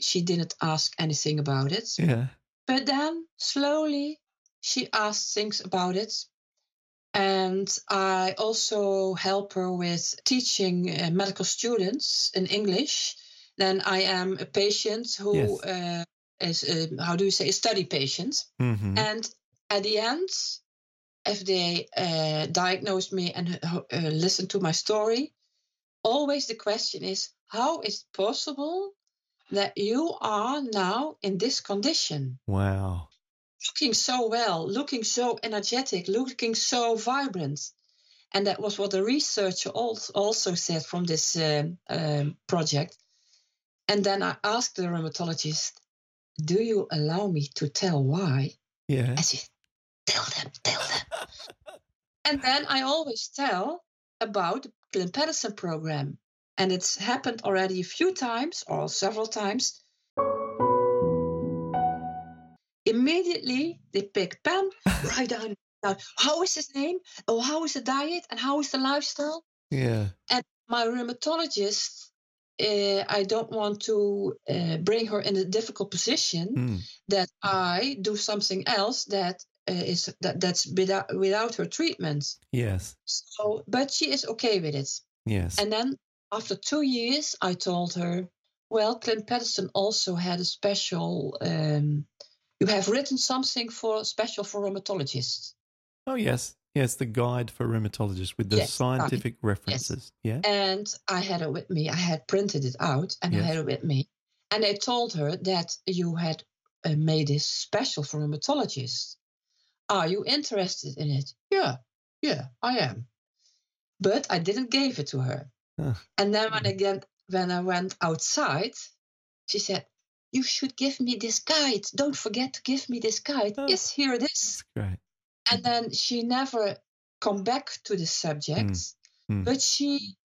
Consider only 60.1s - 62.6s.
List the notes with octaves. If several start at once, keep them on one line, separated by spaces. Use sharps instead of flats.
A3 C#5 C#6
B2 B4 B5
E2
E2
F#5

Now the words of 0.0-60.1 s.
she didn't ask anything about it. Yeah. But then slowly she asked things about it. And I also help her with teaching uh, medical students in English. Then I am a patient who Yes. uh, is, uh, how do you say, a study patient. hmm And at the end, if they uh, diagnose me and uh, uh, listen to my story, always the question is, how is it possible that you are now in this condition? Wow. looking so well, looking so energetic, looking so vibrant. And that was what the researcher al- also said from this um, um, project. And then I asked the rheumatologist, Do you allow me to tell why? Yeah. I said, Tell them, tell them. and then I always tell about the Paddison program. And it's happened already a few times or several times.